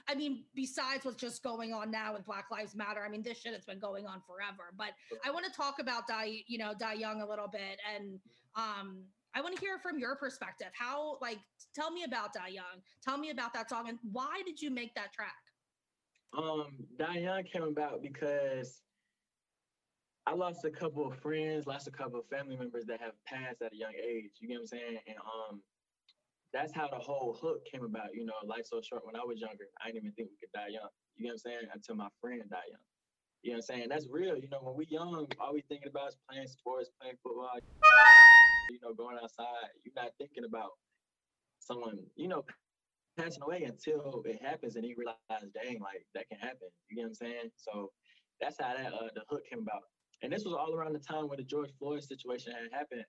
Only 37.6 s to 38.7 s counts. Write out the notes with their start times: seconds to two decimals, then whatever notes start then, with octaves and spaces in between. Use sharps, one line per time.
37.83 D#5
37.90 F#5
37.98 A5
38.05 A#5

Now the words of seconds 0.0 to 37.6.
I mean, besides what's just going on now with Black Lives Matter, I mean, this shit has been going on forever. But I want to talk about Die, you know, Die Young a little bit, and um, I want to hear from your perspective. How, like, tell me about Die Young. Tell me about that song, and why did you make that track? Um, Young came about because I lost a couple of friends, lost a couple of family members that have passed at a young age. You get what I'm saying? And um, that's how the whole hook came about. You know, life so short. When I was younger, I didn't even think we could die young. You know what I'm saying? Until my friend died young. You know what I'm saying? That's real. You know, when we young, all we thinking about is playing sports, playing football.